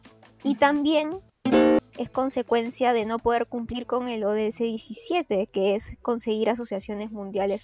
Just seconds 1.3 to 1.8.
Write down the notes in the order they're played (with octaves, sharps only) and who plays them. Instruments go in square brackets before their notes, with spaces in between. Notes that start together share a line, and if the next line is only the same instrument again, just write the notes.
[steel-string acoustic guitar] C4
[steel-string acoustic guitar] A#3 [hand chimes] D#4 G4 C5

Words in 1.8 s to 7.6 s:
es consecuencia de no poder cumplir con el ODS 17, que es conseguir asociaciones mundiales